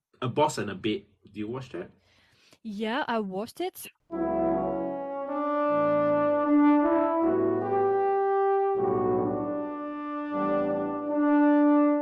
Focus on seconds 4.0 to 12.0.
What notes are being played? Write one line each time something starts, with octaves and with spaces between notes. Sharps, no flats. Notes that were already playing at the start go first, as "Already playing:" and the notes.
C#2 C#3 F#3 B3 E4
C#4
D4
A2 E3 B3
D4
E4
A2 G3 B3 F#4
G4
B1 A2 G3 B3 F#4
D4
A1 A2 G3 B3
D4
D4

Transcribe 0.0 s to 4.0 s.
A Boss and a Babe. Do you watch that? Yeah, I watched it.